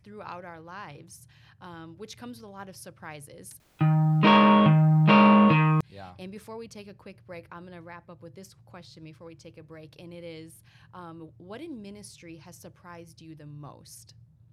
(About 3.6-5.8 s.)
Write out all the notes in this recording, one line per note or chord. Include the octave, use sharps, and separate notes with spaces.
D#3
G#3 D#4 A#4 C#5
D#3
G#3 D#4 A#4 C#5
D#3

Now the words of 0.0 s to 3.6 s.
throughout our lives, um, which comes with a lot of surprises.